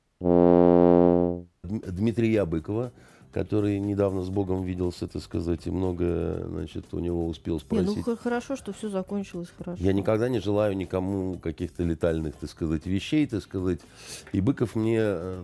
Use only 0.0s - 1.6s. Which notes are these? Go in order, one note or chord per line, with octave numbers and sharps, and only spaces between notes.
F2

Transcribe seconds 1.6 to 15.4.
Дмитрия Быкова который недавно с Богом виделся, так сказать, и много, значит, у него успел спросить. Не, ну хорошо, что все закончилось хорошо. Я никогда не желаю никому каких-то летальных, так сказать, вещей, так сказать. И Быков мне э,